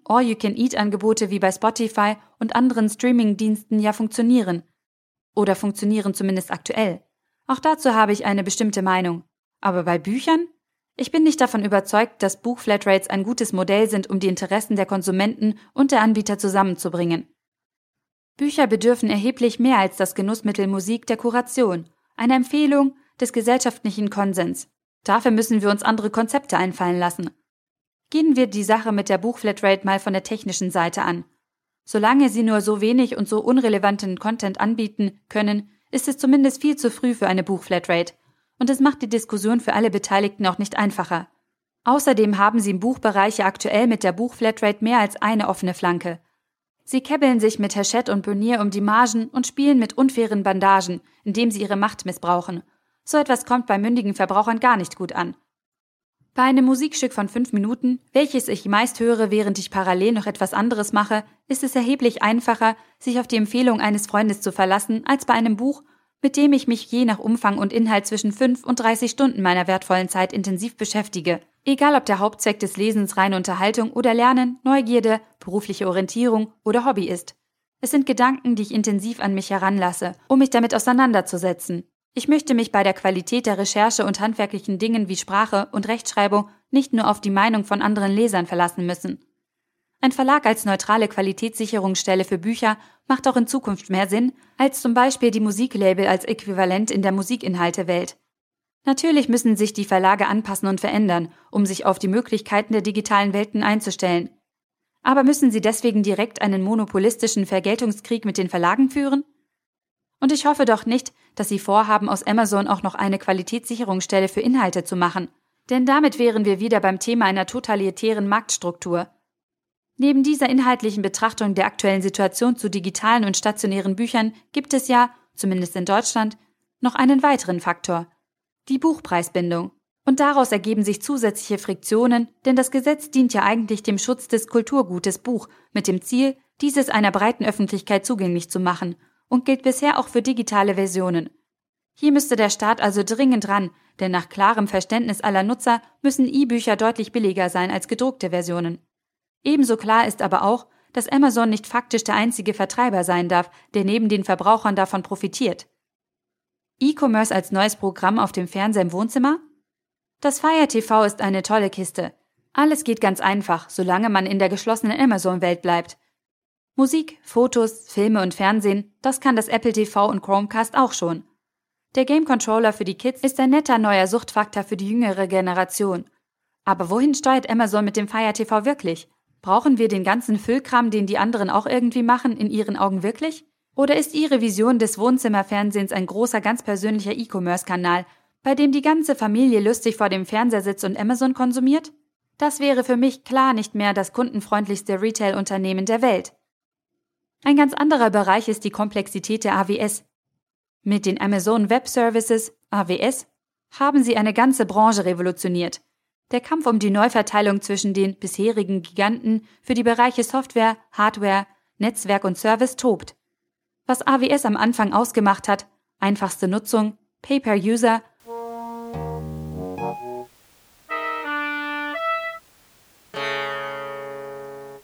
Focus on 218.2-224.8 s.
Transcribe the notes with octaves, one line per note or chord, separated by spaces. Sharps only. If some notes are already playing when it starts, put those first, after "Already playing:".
A#3
D#2
F#2
D3 F#3 A#3 G#5
B2
D#4 G#4 A#4 D#5 E5
D4
E5
C#3 A3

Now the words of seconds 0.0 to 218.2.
All-You-Can-Eat-Angebote wie bei Spotify und anderen Streaming-Diensten ja funktionieren. Oder funktionieren zumindest aktuell. Auch dazu habe ich eine bestimmte Meinung. Aber bei Büchern? Ich bin nicht davon überzeugt, dass Buchflatrates ein gutes Modell sind, um die Interessen der Konsumenten und der Anbieter zusammenzubringen. Bücher bedürfen erheblich mehr als das Genussmittel Musik der Kuration, einer Empfehlung, des gesellschaftlichen Konsens. Dafür müssen wir uns andere Konzepte einfallen lassen. Gehen wir die Sache mit der Buchflatrate mal von der technischen Seite an. Solange sie nur so wenig und so unrelevanten Content anbieten können, ist es zumindest viel zu früh für eine Buchflatrate. Und es macht die Diskussion für alle Beteiligten auch nicht einfacher. Außerdem haben sie im Buchbereich aktuell mit der Buchflatrate mehr als eine offene Flanke. Sie kebbeln sich mit Hachette und Bonnier um die Margen und spielen mit unfairen Bandagen, indem sie ihre Macht missbrauchen. So etwas kommt bei mündigen Verbrauchern gar nicht gut an. Bei einem Musikstück von fünf Minuten, welches ich meist höre, während ich parallel noch etwas anderes mache, ist es erheblich einfacher, sich auf die Empfehlung eines Freundes zu verlassen, als bei einem Buch, mit dem ich mich je nach Umfang und Inhalt zwischen fünf und 30 Stunden meiner wertvollen Zeit intensiv beschäftige. Egal ob der Hauptzweck des Lesens reine Unterhaltung oder Lernen, Neugierde, berufliche Orientierung oder Hobby ist. Es sind Gedanken, die ich intensiv an mich heranlasse, um mich damit auseinanderzusetzen. Ich möchte mich bei der Qualität der Recherche und handwerklichen Dingen wie Sprache und Rechtschreibung nicht nur auf die Meinung von anderen Lesern verlassen müssen. Ein Verlag als neutrale Qualitätssicherungsstelle für Bücher macht auch in Zukunft mehr Sinn als zum Beispiel die Musiklabel als Äquivalent in der Musikinhaltewelt. Natürlich müssen sich die Verlage anpassen und verändern, um sich auf die Möglichkeiten der digitalen Welten einzustellen. Aber müssen sie deswegen direkt einen monopolistischen Vergeltungskrieg mit den Verlagen führen? Und ich hoffe doch nicht, dass Sie vorhaben, aus Amazon auch noch eine Qualitätssicherungsstelle für Inhalte zu machen. Denn damit wären wir wieder beim Thema einer totalitären Marktstruktur. Neben dieser inhaltlichen Betrachtung der aktuellen Situation zu digitalen und stationären Büchern gibt es ja, zumindest in Deutschland, noch einen weiteren Faktor. Die Buchpreisbindung. Und daraus ergeben sich zusätzliche Friktionen, denn das Gesetz dient ja eigentlich dem Schutz des Kulturgutes Buch mit dem Ziel, dieses einer breiten Öffentlichkeit zugänglich zu machen und gilt bisher auch für digitale Versionen. Hier müsste der Staat also dringend ran, denn nach klarem Verständnis aller Nutzer müssen E-Bücher deutlich billiger sein als gedruckte Versionen. Ebenso klar ist aber auch, dass Amazon nicht faktisch der einzige Vertreiber sein darf, der neben den Verbrauchern davon profitiert. E-Commerce als neues Programm auf dem Fernseher im Wohnzimmer? Das Fire TV ist eine tolle Kiste. Alles geht ganz einfach, solange man in der geschlossenen Amazon-Welt bleibt. Musik, Fotos, Filme und Fernsehen, das kann das Apple TV und Chromecast auch schon. Der Game Controller für die Kids ist ein netter neuer Suchtfaktor für die jüngere Generation. Aber wohin steuert Amazon mit dem Fire TV wirklich? Brauchen wir den ganzen Füllkram, den die anderen auch irgendwie machen, in ihren Augen wirklich? Oder ist Ihre Vision des Wohnzimmerfernsehens ein großer, ganz persönlicher E-Commerce-Kanal, bei dem die ganze Familie lustig vor dem Fernseher sitzt und Amazon konsumiert? Das wäre für mich klar nicht mehr das kundenfreundlichste Retail-Unternehmen der Welt. Ein ganz anderer Bereich ist die Komplexität der AWS. Mit den Amazon Web Services, AWS, haben sie eine ganze Branche revolutioniert. Der Kampf um die Neuverteilung zwischen den bisherigen Giganten für die Bereiche Software, Hardware, Netzwerk und Service tobt. Was AWS am Anfang ausgemacht hat, einfachste Nutzung, Pay-per-User,